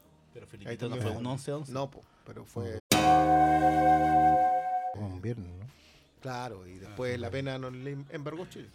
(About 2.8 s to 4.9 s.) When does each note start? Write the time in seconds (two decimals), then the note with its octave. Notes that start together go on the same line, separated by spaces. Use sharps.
2.92 D#2 C5 F#5